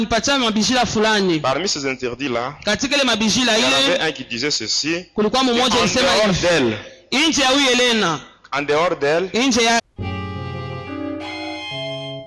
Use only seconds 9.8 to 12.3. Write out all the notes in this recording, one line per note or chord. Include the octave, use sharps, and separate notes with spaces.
F#2 A2 F#3 G4 G#4
C3 F3
C#4 D#4 F#4 D5
F5 F#5 G#5 C6
C#3 E5